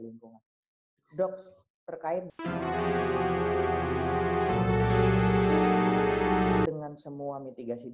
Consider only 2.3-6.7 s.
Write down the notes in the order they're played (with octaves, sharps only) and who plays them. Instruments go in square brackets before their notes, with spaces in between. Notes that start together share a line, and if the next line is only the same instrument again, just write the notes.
[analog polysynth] E4
E2 C3 F3 F4
F#4
G#4
G4
G#4
G#4
C2 A#2 F#3 A4
F#4
G4
G#4
A4
D#4